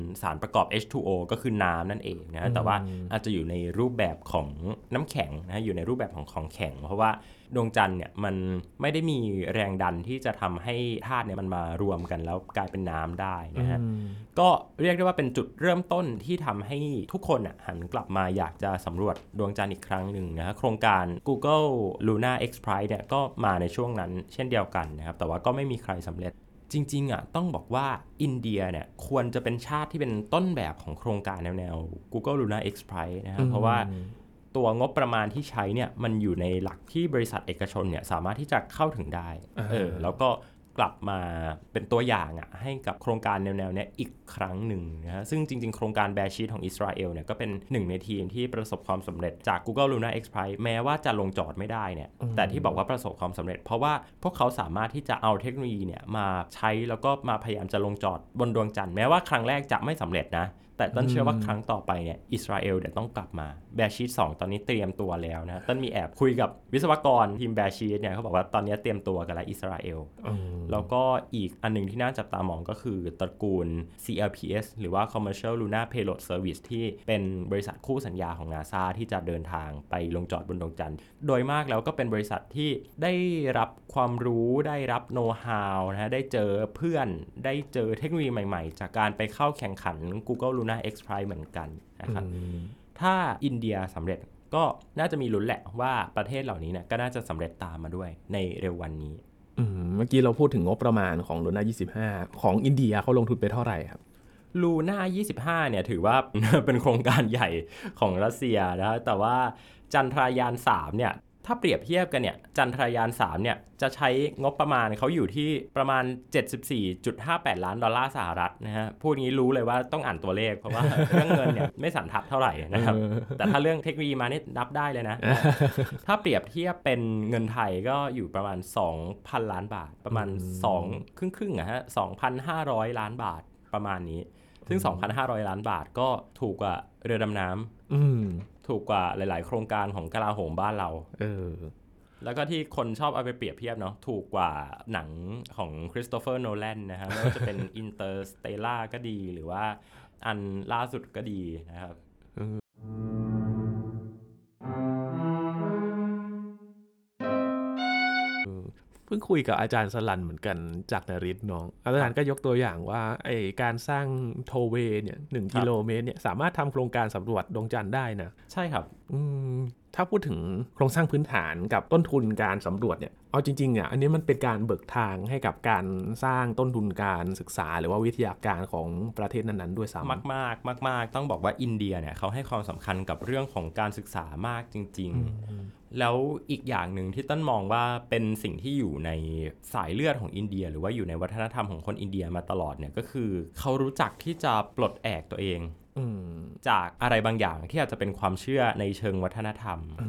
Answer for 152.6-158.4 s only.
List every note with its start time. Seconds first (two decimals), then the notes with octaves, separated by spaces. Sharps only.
152.79 A#1 A2
154.60 C3
155.12 E3
155.61 G#3
157.20 C4 D#5 E5
157.77 F#5